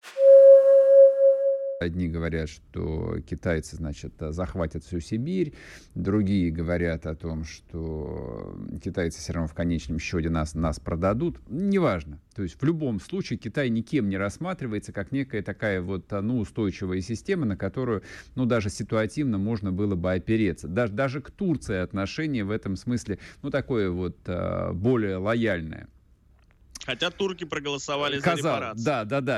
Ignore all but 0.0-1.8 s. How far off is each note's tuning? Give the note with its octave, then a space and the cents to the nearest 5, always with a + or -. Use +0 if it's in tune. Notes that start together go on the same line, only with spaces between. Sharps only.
C#5 -30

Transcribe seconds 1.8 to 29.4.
Одни говорят, что китайцы, значит, захватят всю Сибирь, другие говорят о том, что китайцы все равно в конечном счете нас, нас продадут. Неважно. То есть в любом случае Китай никем не рассматривается как некая такая вот, а, ну, устойчивая система, на которую, ну, даже ситуативно можно было бы опереться. Даже, даже к Турции отношение в этом смысле, ну, такое вот а, более лояльное. Хотя турки проголосовали Казал, за репарации. Да, да, да.